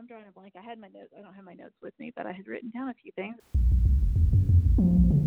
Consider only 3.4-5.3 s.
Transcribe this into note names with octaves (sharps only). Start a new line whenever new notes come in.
A#1
A#1
C2
F1
D#2
F#2
E2
A1
F3
A#1
C#3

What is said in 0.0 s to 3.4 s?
I'm drawing a blank. I had my notes. I don't have my notes with me, but I had written down a few things,